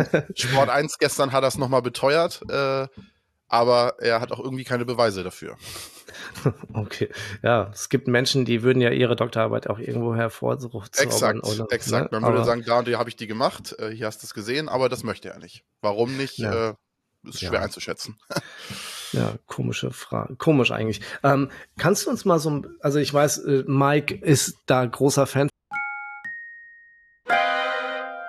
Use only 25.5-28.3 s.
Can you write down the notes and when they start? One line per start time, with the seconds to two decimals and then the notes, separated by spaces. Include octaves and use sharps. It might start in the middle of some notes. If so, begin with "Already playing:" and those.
25.71 G#5 F6 C#7
26.25 A#6
27.30 C4 B4 D#5 F5 G5 G#6 C7 D7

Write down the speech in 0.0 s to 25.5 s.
Sport 1 gestern hat das nochmal beteuert, äh, aber er hat auch irgendwie keine Beweise dafür. Okay, ja, es gibt Menschen, die würden ja ihre Doktorarbeit auch irgendwo hervorzaubern. Exakt, oder, exakt. Ne? Man würde sagen, da hier habe ich die gemacht, äh, hier hast du es gesehen, aber das möchte er nicht. Warum nicht? Ja. Äh, ist schwer ja. einzuschätzen. Ja, komische Frage. Komisch eigentlich. Ähm, kannst du uns mal so, also ich weiß, äh, Mike ist da großer Fan